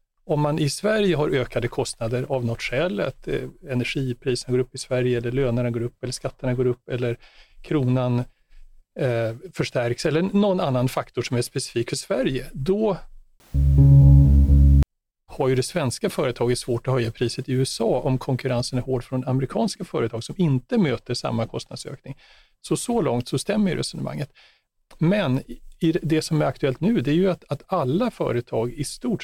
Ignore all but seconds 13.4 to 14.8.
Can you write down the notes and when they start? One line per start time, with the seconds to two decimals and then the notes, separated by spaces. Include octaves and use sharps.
13.54 C#2
13.78 C#3
14.01 C#2
14.25 C#2
14.48 C#2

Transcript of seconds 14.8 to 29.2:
har ju det svenska företaget svårt att höja priset i USA om konkurrensen är hård från amerikanska företag som inte möter samma kostnadsökning. Så så långt så stämmer ju resonemanget. Men i det som är aktuellt nu, det är ju att, att alla företag, i stort